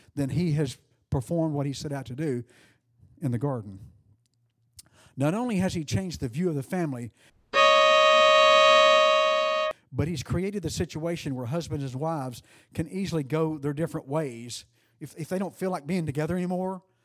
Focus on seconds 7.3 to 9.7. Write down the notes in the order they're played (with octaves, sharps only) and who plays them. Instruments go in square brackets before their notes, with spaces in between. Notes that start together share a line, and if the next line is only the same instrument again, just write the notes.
[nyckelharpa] C#5 D#5